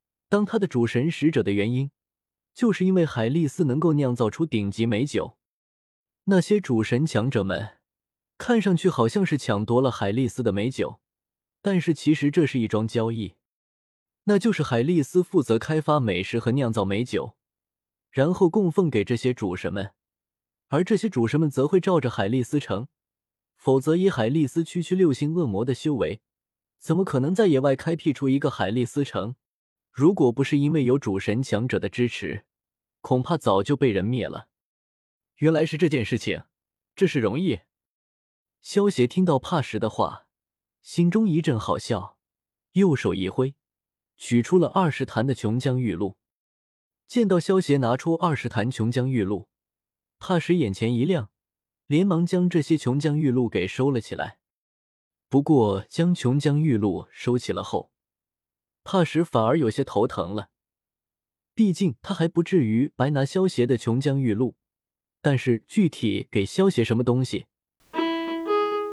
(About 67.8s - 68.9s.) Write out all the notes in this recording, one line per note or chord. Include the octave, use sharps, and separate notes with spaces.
E4
G#4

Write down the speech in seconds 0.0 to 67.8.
当他的主神使者的原因，就是因为海利斯能够酿造出顶级美酒。那些主神强者们看上去好像是抢夺了海利斯的美酒，但是其实这是一桩交易。那就是海利斯负责开发美食和酿造美酒，然后供奉给这些主神们，而这些主神们则会照着海利斯成。否则，以海利斯区区六星恶魔的修为，怎么可能在野外开辟出一个海利斯城？如果不是因为有主神强者的支持，恐怕早就被人灭了。原来是这件事情，这是容易。萧协听到帕什的话，心中一阵好笑，右手一挥。取出了二十坛的琼浆玉露，见到萧协拿出二十坛琼浆玉露，帕什眼前一亮，连忙将这些琼浆玉露给收了起来。不过，将琼浆玉露收起了后，帕什反而有些头疼了。毕竟他还不至于白拿萧协的琼浆玉露，但是具体给萧协什么东西